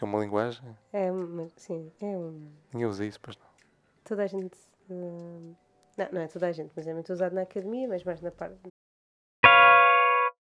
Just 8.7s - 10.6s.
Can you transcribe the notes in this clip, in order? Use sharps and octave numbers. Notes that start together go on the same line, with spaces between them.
B4 C#5 F5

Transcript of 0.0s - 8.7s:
Uma linguagem? É, uma- sim, é um. Ninguém usa isso, pois não. Toda a gente. hum, não, não é toda a gente, mas é muito usado na academia, mas mais na parte.